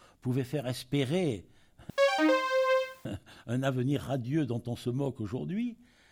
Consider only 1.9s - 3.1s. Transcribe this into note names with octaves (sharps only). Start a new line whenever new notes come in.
C#5
G5
D#4
C5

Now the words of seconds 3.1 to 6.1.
un avenir radieux dont on se moque aujourd'hui,